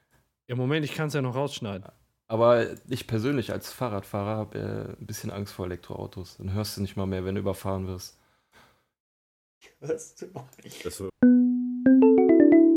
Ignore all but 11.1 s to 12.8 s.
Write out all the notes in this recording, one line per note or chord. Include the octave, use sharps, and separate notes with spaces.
B3
C4
A4
F#4
E4
D4
E4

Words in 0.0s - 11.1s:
Ja, Moment, ich kann es ja noch rausschneiden. Aber ich persönlich als Fahrradfahrer habe äh, ein bisschen Angst vor Elektroautos. Dann hörst du nicht mal mehr, wenn du überfahren wirst. Hörst du noch nicht?